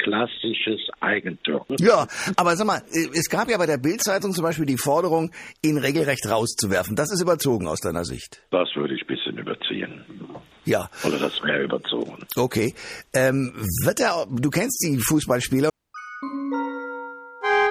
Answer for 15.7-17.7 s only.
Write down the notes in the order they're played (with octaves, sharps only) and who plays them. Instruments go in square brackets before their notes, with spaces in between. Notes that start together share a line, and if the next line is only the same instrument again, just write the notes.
[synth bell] D#6 F#6 C#7
C#4 C6 C#7
B4 A#5 F6
[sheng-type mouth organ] G#4 G5 C6